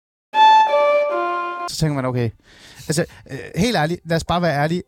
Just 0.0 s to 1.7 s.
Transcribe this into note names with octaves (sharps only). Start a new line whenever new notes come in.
A5
D5
F4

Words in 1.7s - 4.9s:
så tænker man, okay. Altså, øh, helt ærligt, lad os bare være ærlige.